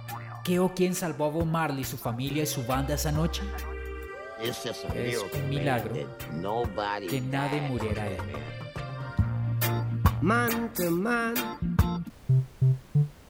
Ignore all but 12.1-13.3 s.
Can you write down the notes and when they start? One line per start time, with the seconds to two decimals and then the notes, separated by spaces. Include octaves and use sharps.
12.29 C3
12.61 C3
12.95 D3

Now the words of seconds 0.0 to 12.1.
¿Qué o quién salvó a Bob Marley, su familia y su banda esa noche? Es Es un milagro que nadie muriera de él. Man to man